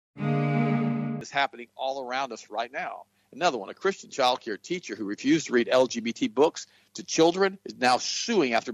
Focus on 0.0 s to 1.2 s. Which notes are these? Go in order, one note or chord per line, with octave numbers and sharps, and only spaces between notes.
D3 G#3 A#3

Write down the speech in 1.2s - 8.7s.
is happening all around us right now Another one, a Christian child care teacher who refused to read LGBT books to children is now suing after